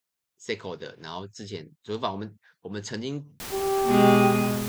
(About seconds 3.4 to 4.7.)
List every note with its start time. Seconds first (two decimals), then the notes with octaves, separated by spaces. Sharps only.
3.52 G4
3.85 B2 G#3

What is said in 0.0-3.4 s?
Seiko 的，然后之前主要我们我们曾经